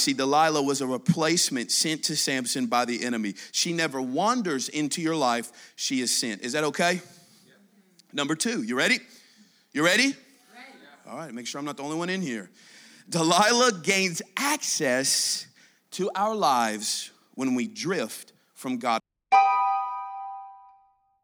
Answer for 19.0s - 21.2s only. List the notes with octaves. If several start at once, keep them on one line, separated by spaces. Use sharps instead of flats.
G5 B5 D#6